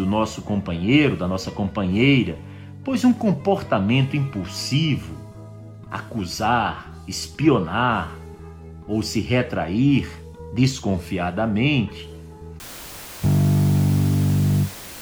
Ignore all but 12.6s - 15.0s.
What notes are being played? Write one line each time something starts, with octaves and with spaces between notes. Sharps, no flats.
G2 D3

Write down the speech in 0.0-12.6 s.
nosso companheiro, da nossa companheira, pois um comportamento impulsivo, acusar, espionar ou se retrair desconfiadamente,